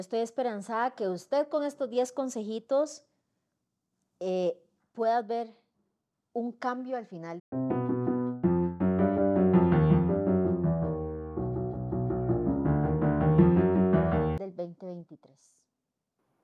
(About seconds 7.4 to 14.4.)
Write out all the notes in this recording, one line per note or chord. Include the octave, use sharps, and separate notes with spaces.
C3 C4
B2 B3
B2 B3
B2 B3
F2 F3
F#2 F#3
G2 G3
G2 G3
F#2 F#3
F2 F3
D#2 D#3
F2 F3
G2 G3
F#2 F#3
F2 F3
E2 E3
D#2 D#3
B1 B2
B1 B2
B1 B2
B1 B2
B1 B2
A#1 A#2
C#2 C#3
D2 D3
D#2 D#3
D2 D3
D#2 D#3
F2 F3
F#2 F#3
F#2 F#3
E2 E3
D#2 D#3